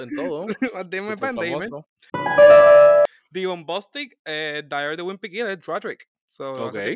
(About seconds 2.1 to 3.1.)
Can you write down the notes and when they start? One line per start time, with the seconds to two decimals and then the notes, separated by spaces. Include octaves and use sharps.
2.14 B4
2.26 G#5
2.38 D5
2.50 E5